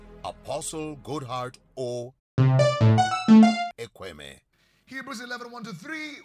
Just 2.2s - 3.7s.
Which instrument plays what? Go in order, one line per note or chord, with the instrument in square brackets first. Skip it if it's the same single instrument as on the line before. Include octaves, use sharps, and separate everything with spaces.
[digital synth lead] C3
D5
A2
F#5
E6
A3
F5